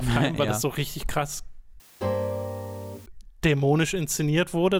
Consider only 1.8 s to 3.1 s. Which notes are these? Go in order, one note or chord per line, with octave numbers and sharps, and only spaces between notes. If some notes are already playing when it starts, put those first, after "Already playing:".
G2 G3 A#3 C5